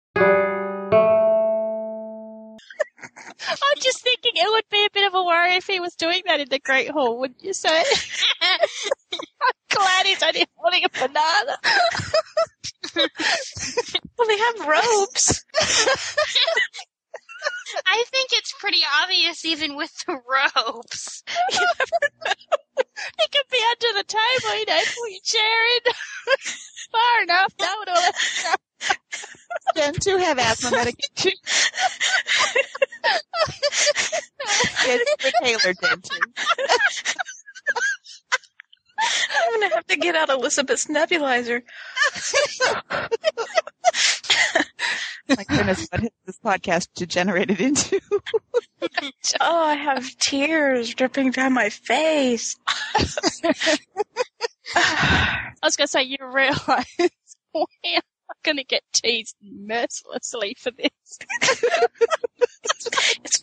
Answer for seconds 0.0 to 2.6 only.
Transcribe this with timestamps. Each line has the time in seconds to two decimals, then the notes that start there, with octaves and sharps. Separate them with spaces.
0.16 G3 F#4 G#4
0.92 A3